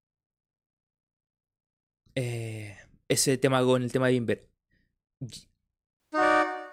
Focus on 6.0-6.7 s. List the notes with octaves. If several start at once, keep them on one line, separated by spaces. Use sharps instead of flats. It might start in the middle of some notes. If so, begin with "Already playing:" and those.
D#4 F#4 D5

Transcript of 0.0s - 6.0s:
eh, ese tema con el tema de Bimber.